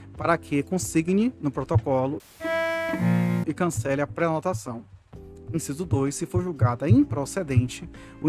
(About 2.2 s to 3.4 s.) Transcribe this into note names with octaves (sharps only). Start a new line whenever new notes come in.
E4
A#2 F3